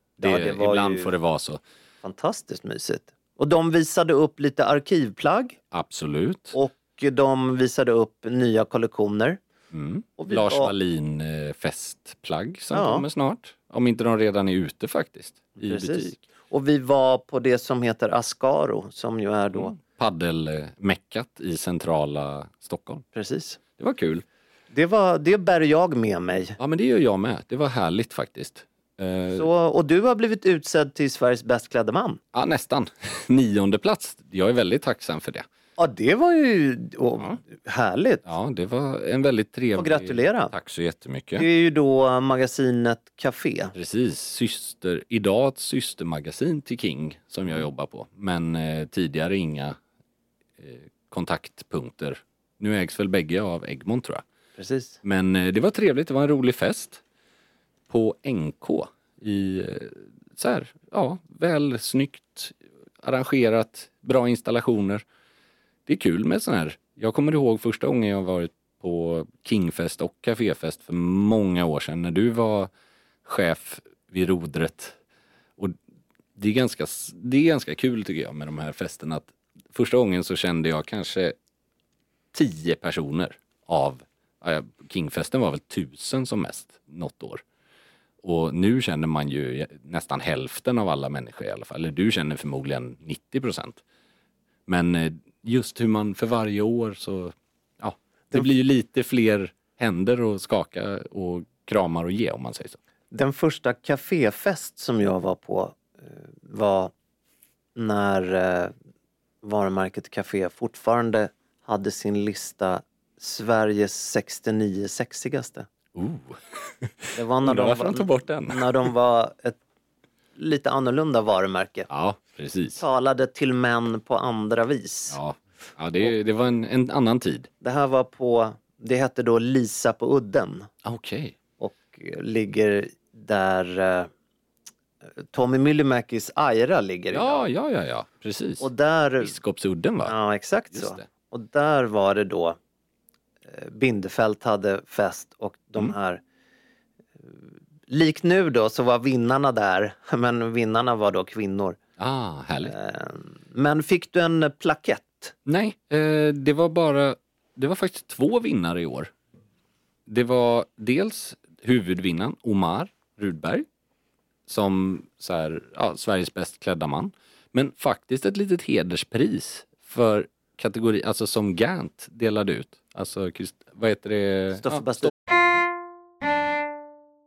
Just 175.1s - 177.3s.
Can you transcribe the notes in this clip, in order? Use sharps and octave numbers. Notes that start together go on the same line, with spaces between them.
F4
D4